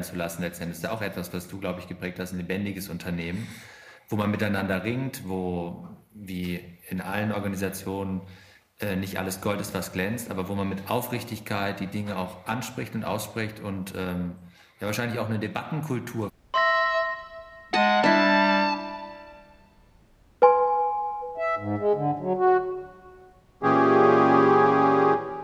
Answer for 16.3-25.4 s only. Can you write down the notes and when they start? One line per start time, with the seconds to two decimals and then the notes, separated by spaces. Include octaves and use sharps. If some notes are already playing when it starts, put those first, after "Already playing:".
16.54 E5 C6 A#6
17.74 G#3 D#5 F#5 A5
18.04 G3 D4 E4 A5
20.42 B4 G#5 C6
21.38 E5
21.57 G#2
21.78 G#3
21.95 D3
22.19 F#3
22.37 F#4
23.63 A#2 E3 C#4 G4 G#4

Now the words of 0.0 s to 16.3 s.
zu lassen letztendlich. ist ja auch etwas, was du, glaube ich, geprägt hast, ein lebendiges Unternehmen wo man miteinander ringt, wo wie in allen Organisationen äh, nicht alles Gold ist, was glänzt, aber wo man mit Aufrichtigkeit die Dinge auch anspricht und ausspricht und ähm, ja wahrscheinlich auch eine Debattenkultur